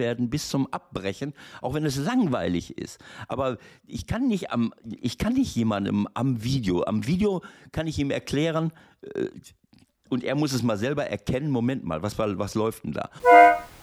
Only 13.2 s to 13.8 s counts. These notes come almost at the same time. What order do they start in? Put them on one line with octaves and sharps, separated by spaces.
B4 F5 D#4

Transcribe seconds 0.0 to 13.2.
werden bis zum Abbrechen, auch wenn es langweilig ist. Aber ich kann nicht am, ich kann nicht jemandem am Video, am Video kann ich ihm erklären, äh, und er muss es mal selber erkennen, Moment mal, was, war- was läuft denn da?